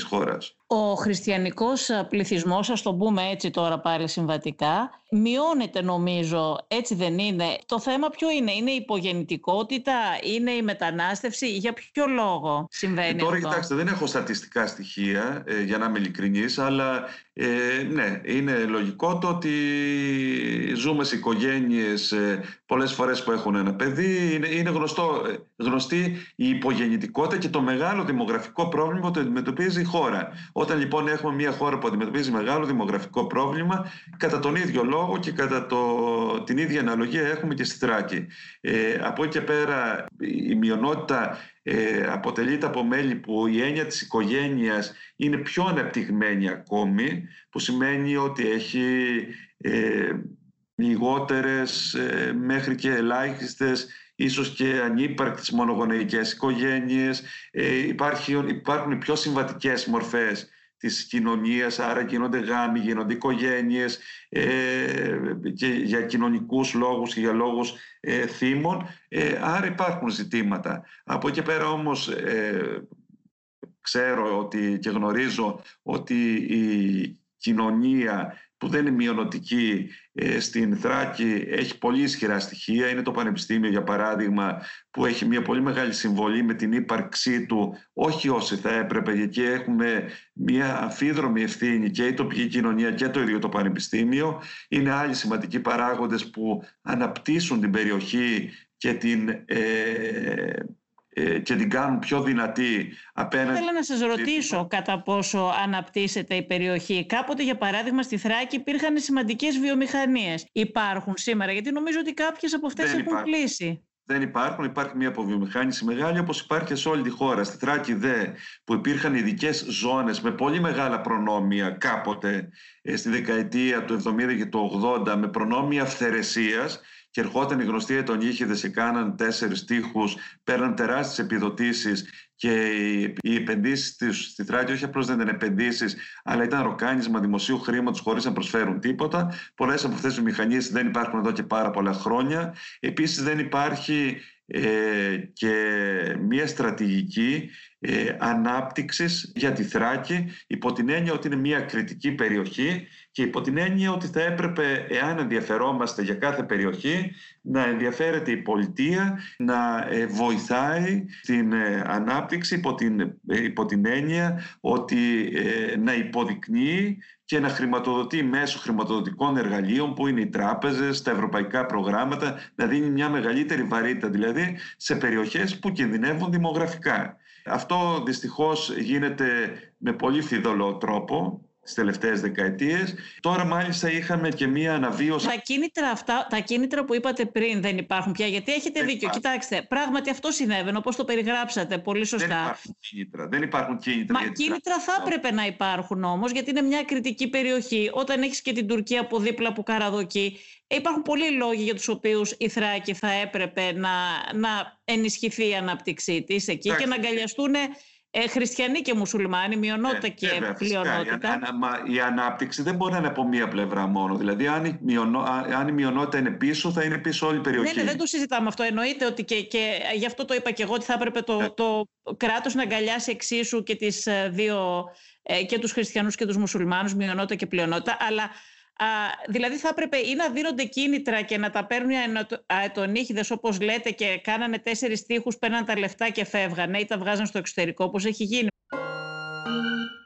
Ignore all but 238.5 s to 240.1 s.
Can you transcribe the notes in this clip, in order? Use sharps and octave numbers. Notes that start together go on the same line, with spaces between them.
D#3 C#4 C5 C6 F6
A#3 G5 D#6 F#6